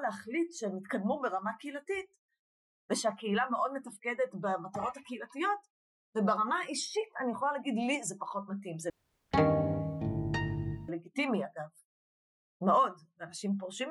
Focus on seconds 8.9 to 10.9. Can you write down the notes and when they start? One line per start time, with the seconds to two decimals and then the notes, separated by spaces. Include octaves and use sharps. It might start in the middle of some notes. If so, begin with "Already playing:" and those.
9.33 E2 G2 D#3 C#4
10.01 G1 A2
10.34 A#5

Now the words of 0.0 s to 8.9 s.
להחליט שהם יתקדמו ברמה קהילתית, ושהקהילה מאוד מתפקדת במטרות הקהילתיות, וברמה האישית אני יכולה להגיד לי זה פחות מתאים, זה